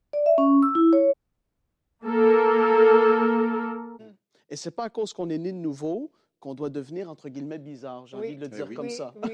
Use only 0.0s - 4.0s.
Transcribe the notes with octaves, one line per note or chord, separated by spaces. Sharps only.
D5
E5
C#4
E6
E4
C#5
A#3 A4 A#4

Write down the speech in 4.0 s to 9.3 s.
Mm-hmm. Et c'est pas à cause qu'on est né de nouveau qu'on doit devenir, entre guillemets, bizarre. J'ai envie de le dire comme ça.